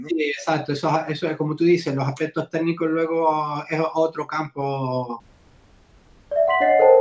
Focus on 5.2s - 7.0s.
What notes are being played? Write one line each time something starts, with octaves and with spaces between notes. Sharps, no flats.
D5 E5
F#5 C6 B6 F#7
D4 C#5 D#5 F#5 A6 C7
A4 A#4 C5 G5 A5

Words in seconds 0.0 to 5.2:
¿no? Sí, exacto, eso, eso es como tú dices, los aspectos técnicos luego es otro campo.